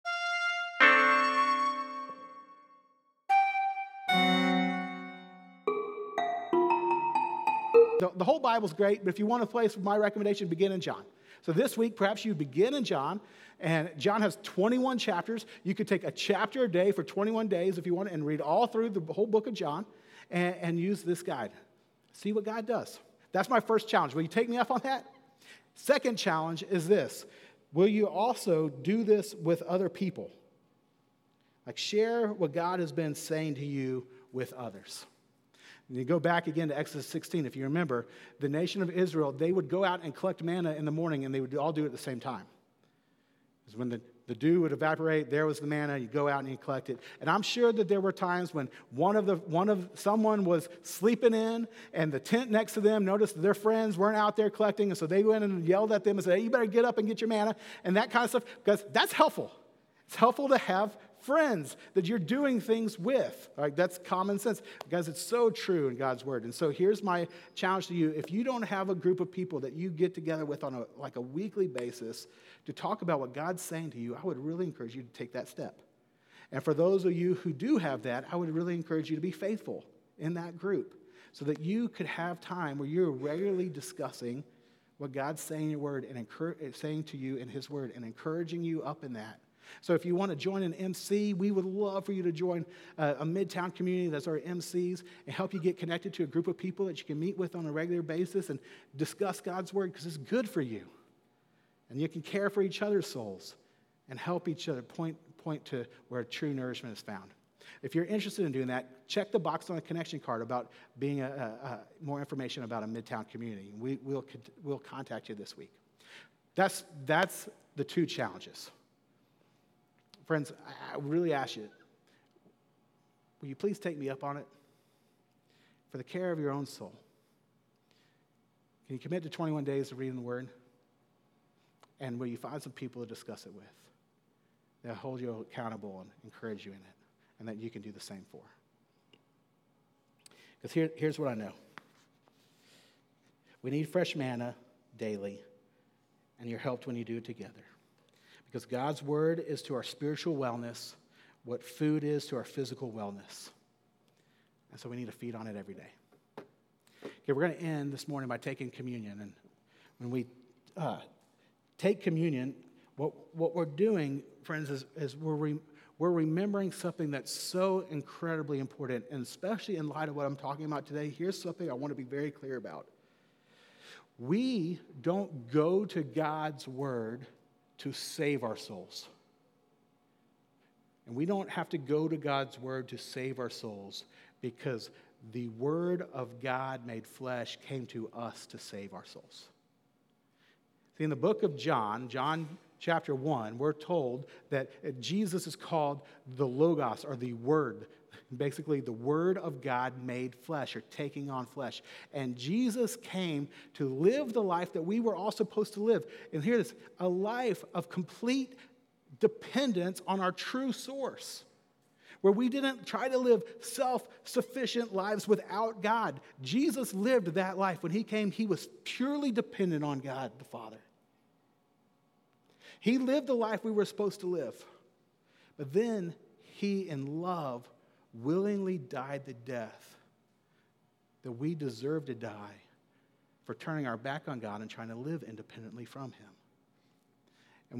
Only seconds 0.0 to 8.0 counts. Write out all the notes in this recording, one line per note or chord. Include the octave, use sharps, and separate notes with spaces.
F5
C4 D4 A4 C#6
G5
F#3 C4 F#5
G#4
F5
F4
A#5
A#5
A5
A5
A#4